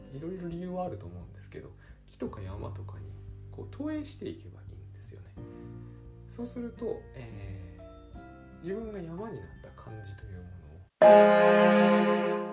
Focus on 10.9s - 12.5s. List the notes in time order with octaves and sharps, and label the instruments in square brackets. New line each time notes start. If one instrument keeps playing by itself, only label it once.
[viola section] F3 G#3 [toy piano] D#5 G#5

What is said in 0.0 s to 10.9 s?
いろいろ理由はあると思うんですけど木とか山とかにこう投影していけばいいんですよね。そうすると、えー、自分が山になった感じというものを